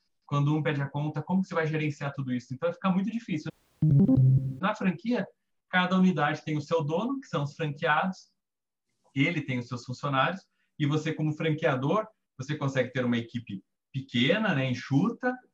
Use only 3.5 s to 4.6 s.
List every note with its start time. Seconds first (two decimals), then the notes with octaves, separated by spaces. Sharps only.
3.82 D#3
3.91 C#3
4.00 G3
4.08 C4
4.17 C3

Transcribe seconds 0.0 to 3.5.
quando um pede a conta, como que você vai gerenciar tudo isso? Então, fica muito difícil.